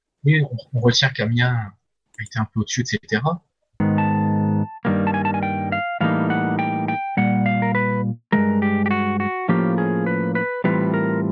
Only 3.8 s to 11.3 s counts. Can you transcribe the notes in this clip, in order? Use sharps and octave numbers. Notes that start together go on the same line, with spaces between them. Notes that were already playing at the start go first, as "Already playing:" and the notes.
Already playing: G#2 D#3 G#3 B3
A5
G2 D#3 G3 A#3
A5
G#5
A5
G#5
G5
F5
A2 E3 G3 A#3 D#4 F5
F#5
G5
G5
A#2 G3 F#5
F5
A#4
B4
G2 E3 G#3 A#4
G4
G4
F#4
F#4
A2 F3 A#3 C#4 F4 G4
G#4
B4
B4
A2 E3 G3 C4 F4 B4
A#4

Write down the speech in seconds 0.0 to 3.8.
oui, on, retient qu'Amiens a été un peu au-dessus, etc.